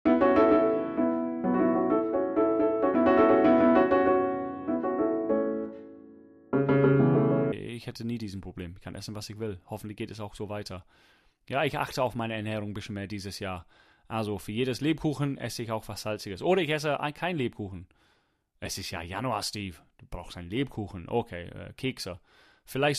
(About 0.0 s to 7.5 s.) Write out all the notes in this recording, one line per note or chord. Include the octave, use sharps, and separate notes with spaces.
B3 E4
C#4 F#4
E4 A4
E4 A4
B3 E4
F#3 B3
F#4
B3 E4
C#4 F#4
E4 A4
C#4 F#4
E4 A4
E4 A4
C#4 F#4
B3 E4
C#4 F#4
E4 A4
C#4 F#4
B3 E4
B3 E4
C#4 F#4
C#4 F#4
C#4 F#4
B3 E4
C#4 F#4
E4 A4
A3 C#4
C#3
C#3
C#3
B2 E3
E3 A3
A3 C#4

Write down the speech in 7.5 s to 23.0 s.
ich hätte nie diesen Problem. Ich kann essen, was ich will. Hoffentlich geht es auch so weiter. Ja, ich achte auf meine Ernährung ein bisschen mehr dieses Jahr. Also für jedes Lebkuchen esse ich auch was Salziges. Oder ich esse kein Lebkuchen. Es ist ja Januar, Steve. Du brauchst einen Lebkuchen. Okay, äh, Kekse. Vielleicht